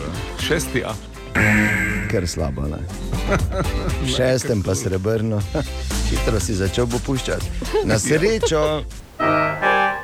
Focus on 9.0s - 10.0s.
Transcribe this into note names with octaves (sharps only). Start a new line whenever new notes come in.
G#1 D#2 D#3 G4 A#4 D#5 E5
G3 G4 A#4 C5 G#5 A5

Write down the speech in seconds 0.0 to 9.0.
Ja. Šesti A. ker slabo. Ne? V šestem pa srebrno. Hitro si začel popuščati. Na srečo